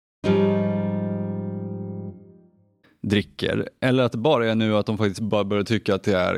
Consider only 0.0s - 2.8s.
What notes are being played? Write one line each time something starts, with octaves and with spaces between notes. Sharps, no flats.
G#2 F3 G3 C#4 D#4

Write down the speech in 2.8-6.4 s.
dricker? Eller att det bara är nu att de faktiskt bara börjar tycka att det är